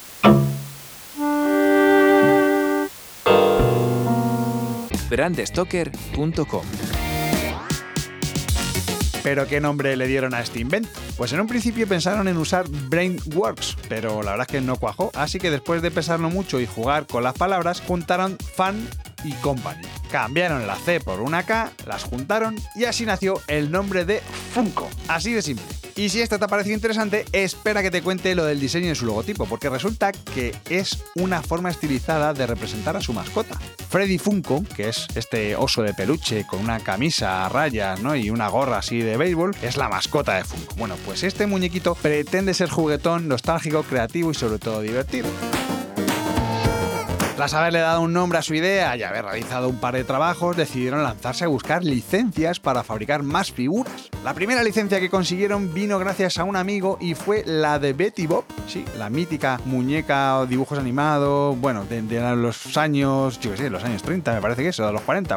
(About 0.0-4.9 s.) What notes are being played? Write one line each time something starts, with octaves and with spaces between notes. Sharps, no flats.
C#2 E4 D6
D4
G4
G2 D#3 F4 A4
B2
A#3